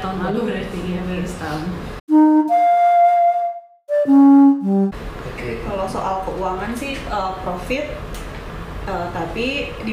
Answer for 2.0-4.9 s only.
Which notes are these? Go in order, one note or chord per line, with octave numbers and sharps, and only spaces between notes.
D#4
F5
D5
C#4
G3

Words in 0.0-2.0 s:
tahun lalu berarti ya baru setahun.